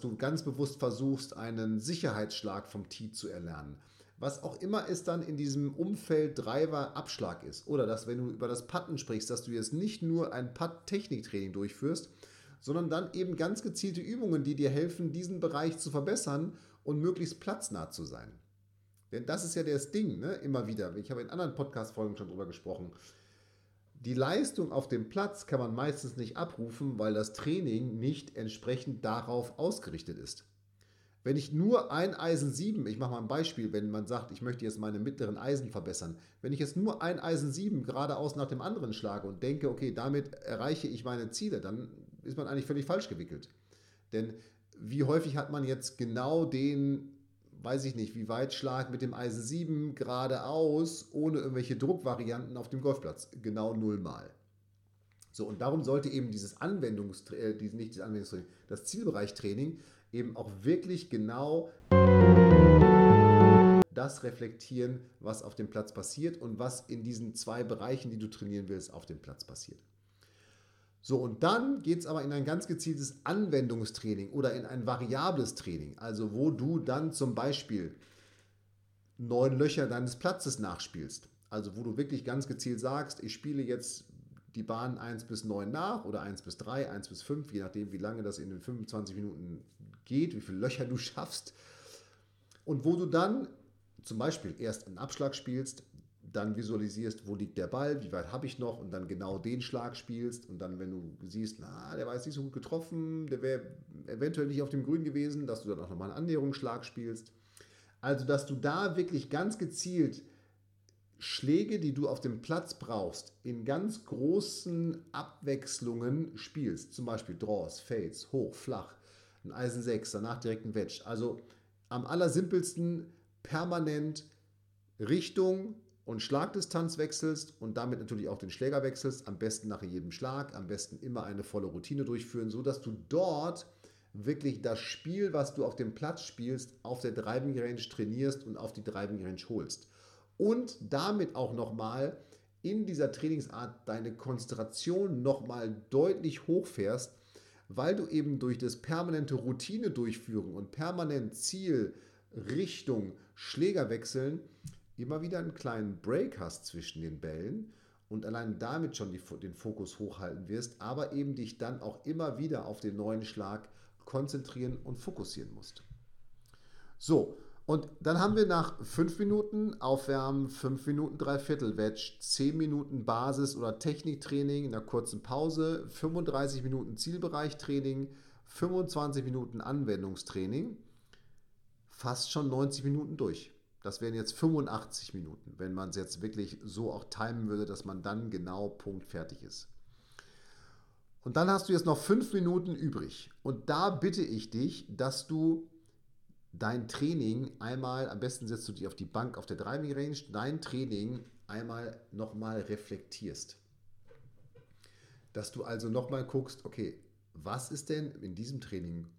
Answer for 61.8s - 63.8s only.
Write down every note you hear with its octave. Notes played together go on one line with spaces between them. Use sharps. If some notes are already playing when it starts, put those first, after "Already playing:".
F#2 C5
B4
F3 A#4
A#4
D#2 B4
F#3 A4
G#2
F#3